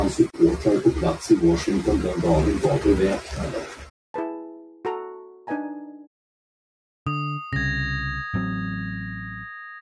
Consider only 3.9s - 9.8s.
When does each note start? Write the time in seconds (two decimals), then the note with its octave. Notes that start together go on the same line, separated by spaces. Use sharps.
4.14 E4 G#4 B4 A5
4.85 F#4 A4 A#5
5.47 D4 D#4 B4 D#5 G#5 A#5
7.07 D3 D#6
7.53 C2 C#3 G#6 A#6
8.34 A1 F#3 C4